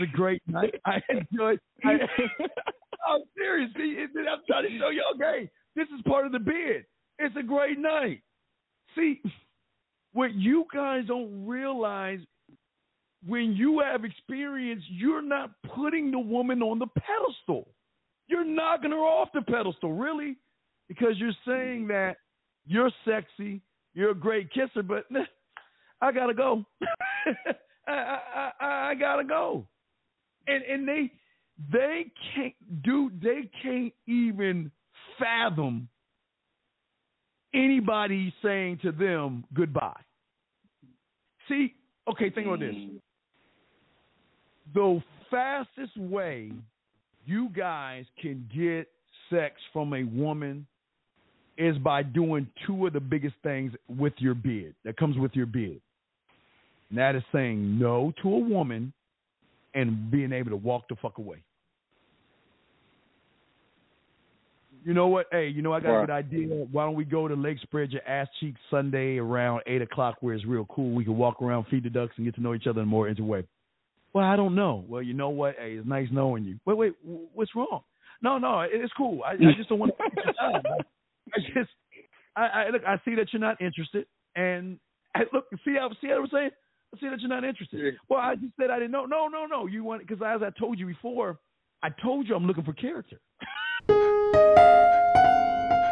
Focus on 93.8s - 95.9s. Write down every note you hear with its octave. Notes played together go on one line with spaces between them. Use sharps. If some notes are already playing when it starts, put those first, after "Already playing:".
G#4
D#5
F5
F#5
F5
F5